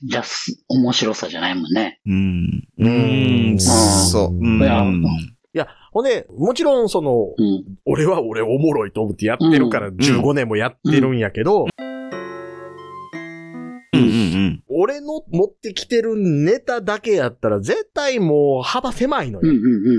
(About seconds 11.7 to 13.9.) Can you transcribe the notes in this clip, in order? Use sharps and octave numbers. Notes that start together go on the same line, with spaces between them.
C4 C5 E5
F#2 C#3 F#3 F4 A4 C#5 A#6
C6
E3 E4 A#6 C7
B3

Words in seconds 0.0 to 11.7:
ジャス、面白さじゃないもんね。うん。ううんん。そう。うんほんで、もちろんその、うん。俺は俺おもろいと思ってやってるからうん15年もやってるんやけど、うん。